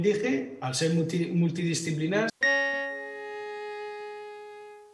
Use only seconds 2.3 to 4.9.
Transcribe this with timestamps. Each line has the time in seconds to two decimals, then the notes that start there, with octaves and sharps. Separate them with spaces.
2.43 C#4 A#6
2.93 G#4